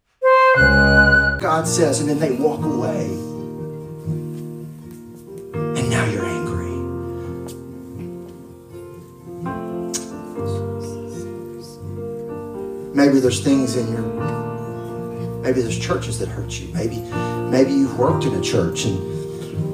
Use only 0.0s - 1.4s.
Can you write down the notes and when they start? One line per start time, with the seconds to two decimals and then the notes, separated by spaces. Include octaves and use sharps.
0.23 C5
0.56 C#2 G#3 F#6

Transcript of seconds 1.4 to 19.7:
God says, and then they walk away. Maybe there's things in your maybe there's churches that hurt you. Maybe maybe you've worked in a church and